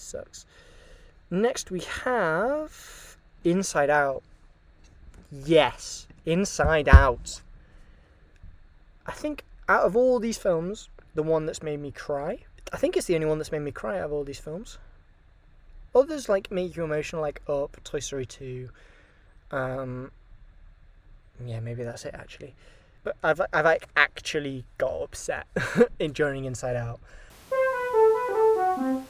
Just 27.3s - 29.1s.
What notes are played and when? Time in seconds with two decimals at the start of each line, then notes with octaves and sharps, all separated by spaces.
27.51 C5
27.72 B4
27.93 A4
28.14 B4
28.29 G4
28.35 A4
28.56 F#4
28.77 C4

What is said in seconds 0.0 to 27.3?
Sucks. Next we have Inside Out. Yes, Inside Out. I think out of all these films, the one that's made me cry. I think it's the only one that's made me cry out of all these films. Others like make you emotional, like Up, Toy Story Two. Um, yeah, maybe that's it actually but I've I've like actually got upset during Inside Out.